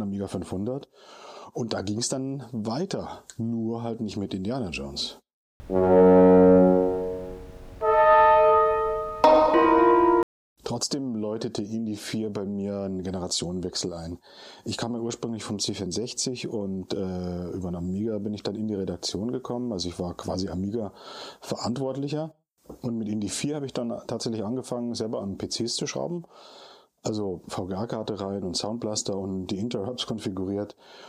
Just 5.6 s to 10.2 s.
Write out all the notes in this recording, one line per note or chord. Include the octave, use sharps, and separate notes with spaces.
F#2
A4 D#5
D#4
E4 F4 A#4